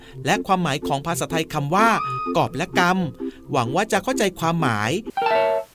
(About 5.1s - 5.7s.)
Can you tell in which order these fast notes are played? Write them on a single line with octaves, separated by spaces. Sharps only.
G5 A#4 A5 E5 C#5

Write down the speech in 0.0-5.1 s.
และความหมายของภาษาไทยคำว่ากอบและกรรมหวังว่าจะเข้าใจความหมาย